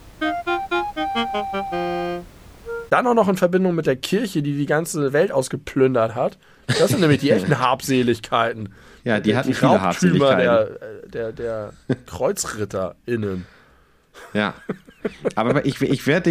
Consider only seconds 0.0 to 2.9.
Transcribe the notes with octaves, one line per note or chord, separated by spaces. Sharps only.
D#4 F5
F4 G5
F4 G#5
D#4 G5
A#3
G#3
G3
F3
A#4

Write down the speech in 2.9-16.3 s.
dann auch noch in Verbindung mit der Kirche, die die ganze Welt ausgeplündert hat. Das sind nämlich die echten Habseligkeiten. Ja, die hatten die viele Habseligkeiten. der, der, der KreuzritterInnen. Ja. Aber ich, ich werde